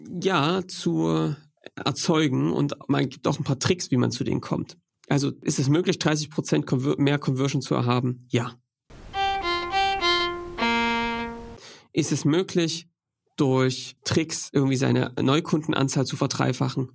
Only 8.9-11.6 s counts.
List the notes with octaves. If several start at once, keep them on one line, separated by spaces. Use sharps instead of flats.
G4
F4
G4
F4
A#3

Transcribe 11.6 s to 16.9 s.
Ist es möglich, durch Tricks irgendwie seine Neukundenanzahl zu verdreifachen?